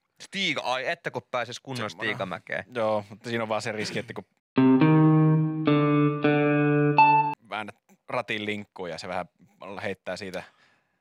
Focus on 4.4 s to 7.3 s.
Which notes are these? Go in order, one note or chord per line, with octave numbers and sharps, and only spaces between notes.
C3
D#3
D3
D3
A5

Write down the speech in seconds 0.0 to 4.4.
Stiika, ai että kun pääsis kunnon stiikamäkeen. Joo, mutta siinä on vaan se riski, että kun